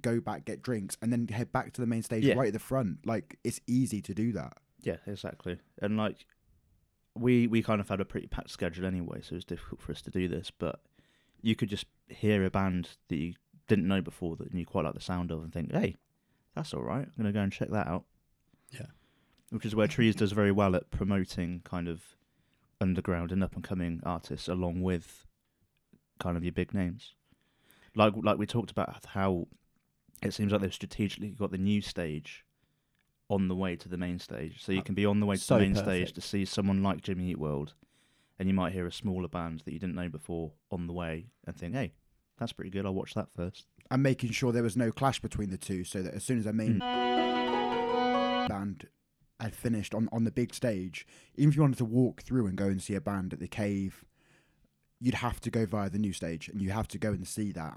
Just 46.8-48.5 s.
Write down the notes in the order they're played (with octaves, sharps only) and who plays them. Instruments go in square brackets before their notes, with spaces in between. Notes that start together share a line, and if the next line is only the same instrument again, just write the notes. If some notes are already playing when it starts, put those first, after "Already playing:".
Already playing: [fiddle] B3
[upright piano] F#4
E4 E5
F#4 F#5
A#5
G#4 G#5
A#4 A#5
[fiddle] B3 [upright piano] B4 B5
[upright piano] C#5 C#6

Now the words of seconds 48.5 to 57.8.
band had finished on, on the big stage, even if you wanted to walk through and go and see a band at the cave, you'd have to go via the new stage and you have to go and see that.